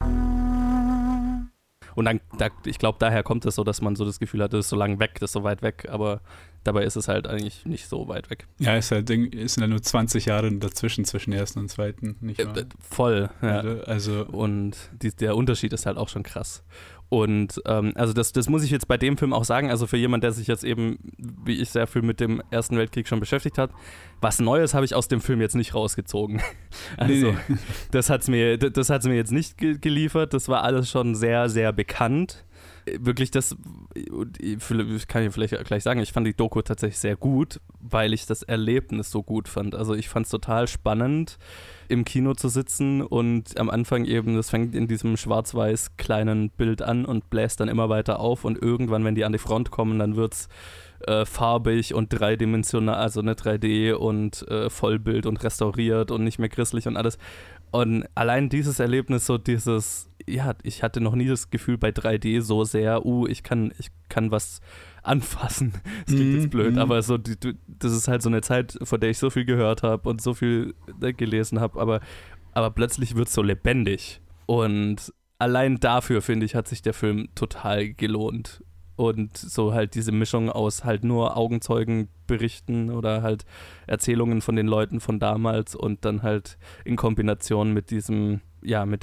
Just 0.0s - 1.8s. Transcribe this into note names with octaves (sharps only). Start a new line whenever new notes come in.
E1 B3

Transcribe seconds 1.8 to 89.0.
Und dann, da, ich glaube, daher kommt es so, dass man so das Gefühl hat, das ist so lang weg, das ist so weit weg, aber dabei ist es halt eigentlich nicht so weit weg. ja, ist halt, sind ja nur 20 Jahre dazwischen zwischen ersten und zweiten, nicht Äh, wahr? voll, ja. Also, Und die, der Unterschied ist halt auch schon krass. Und ähm, also das, das muss ich jetzt bei dem Film auch sagen, also für jemand, der sich jetzt eben, wie ich, sehr viel mit dem Ersten Weltkrieg schon beschäftigt hat, was Neues habe ich aus dem Film jetzt nicht rausgezogen. Also nee. das hat es mir, das hat's mir jetzt nicht ge geliefert, das war alles schon sehr, sehr bekannt. Wirklich, das kann ich vielleicht gleich sagen, ich fand die Doku tatsächlich sehr gut, weil ich das Erlebnis so gut fand. Also ich fand es total spannend, im Kino zu sitzen und am Anfang eben, das fängt in diesem schwarz-weiß kleinen Bild an und bläst dann immer weiter auf und irgendwann, wenn die an die Front kommen, dann wird es äh, farbig und dreidimensional, also ne 3D und äh, Vollbild und restauriert und nicht mehr christlich und alles. Und allein dieses Erlebnis, so dieses, ja, ich hatte noch nie das Gefühl bei 3D so sehr, uh, ich kann, ich kann was anfassen. Das klingt Mhm, jetzt blöd, mhm. aber so, die, das ist halt so eine Zeit, von der ich so viel gehört habe und so viel äh, gelesen habe, aber, aber plötzlich wird es so lebendig. Und allein dafür, finde ich, hat sich der Film total gelohnt. Und so halt diese Mischung aus halt nur Augenzeugenberichten oder halt Erzählungen von den Leuten von damals und dann halt in Kombination mit diesem, ja, mit